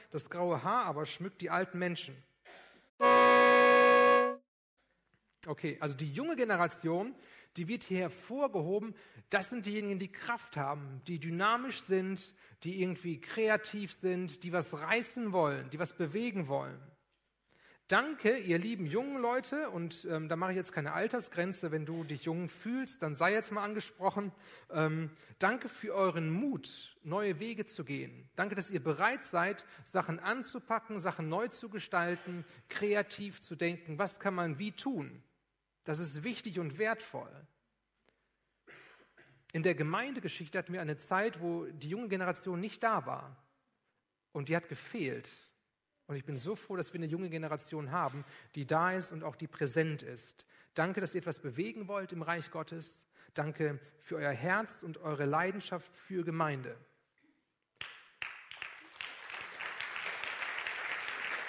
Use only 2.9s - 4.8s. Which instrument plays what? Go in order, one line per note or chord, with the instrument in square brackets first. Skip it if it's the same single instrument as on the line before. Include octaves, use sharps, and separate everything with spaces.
[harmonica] B3 C#5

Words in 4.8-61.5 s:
Okay, also die junge Generation, die wird hier hervorgehoben. Das sind diejenigen, die Kraft haben, die dynamisch sind, die irgendwie kreativ sind, die was reißen wollen, die was bewegen wollen. Danke, ihr lieben jungen Leute, und ähm, da mache ich jetzt keine Altersgrenze, wenn du dich jung fühlst, dann sei jetzt mal angesprochen. Ähm, danke für euren Mut, neue Wege zu gehen. Danke, dass ihr bereit seid, Sachen anzupacken, Sachen neu zu gestalten, kreativ zu denken. Was kann man wie tun? Das ist wichtig und wertvoll. In der Gemeindegeschichte hatten wir eine Zeit, wo die junge Generation nicht da war. Und die hat gefehlt. Und ich bin so froh, dass wir eine junge Generation haben, die da ist und auch die präsent ist. Danke, dass ihr etwas bewegen wollt im Reich Gottes. Danke für euer Herz und eure Leidenschaft für Gemeinde.